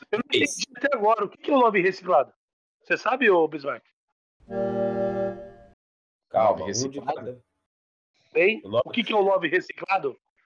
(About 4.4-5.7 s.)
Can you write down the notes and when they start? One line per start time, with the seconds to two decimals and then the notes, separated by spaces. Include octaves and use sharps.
4.50 A#2 G3 A#3